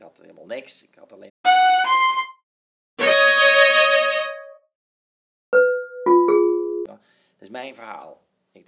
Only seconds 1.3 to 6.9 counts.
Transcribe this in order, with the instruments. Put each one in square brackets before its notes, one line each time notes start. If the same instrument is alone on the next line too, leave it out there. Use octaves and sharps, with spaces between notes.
[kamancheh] F#5
C6
[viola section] C#5 D#5
[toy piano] B4
F4
G#4